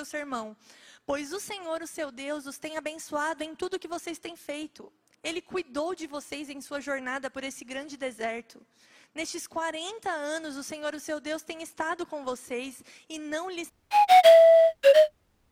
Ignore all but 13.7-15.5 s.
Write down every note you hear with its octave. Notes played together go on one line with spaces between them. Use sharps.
G#5
F#5
E5
C#5
D#5